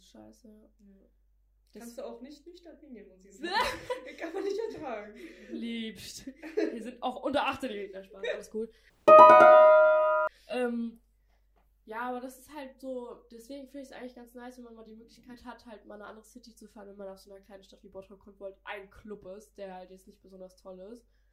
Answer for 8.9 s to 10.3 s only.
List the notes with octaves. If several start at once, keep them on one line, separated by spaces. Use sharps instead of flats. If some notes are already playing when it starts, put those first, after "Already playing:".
D#5
B5
F#5
F5